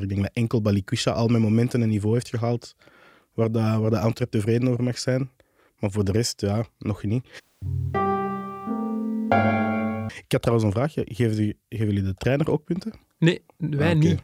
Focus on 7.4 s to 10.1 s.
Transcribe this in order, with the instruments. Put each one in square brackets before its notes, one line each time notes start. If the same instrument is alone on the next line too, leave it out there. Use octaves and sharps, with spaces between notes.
[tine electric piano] F#2 C3
[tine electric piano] G3 [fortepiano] G4
[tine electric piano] A3 C4 A#4
[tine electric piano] G#2 A3 E5 [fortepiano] C#5 F5 G5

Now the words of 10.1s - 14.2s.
Ik had trouwens een vraagje. Geven, die- geven jullie de trainer ook punten? Nee, wij Ah, niet.